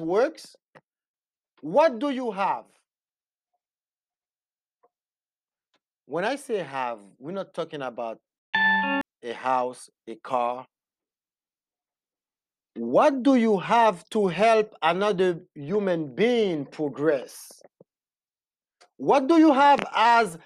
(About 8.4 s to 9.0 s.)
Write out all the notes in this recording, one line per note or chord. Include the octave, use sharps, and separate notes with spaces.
G3 A5
C#4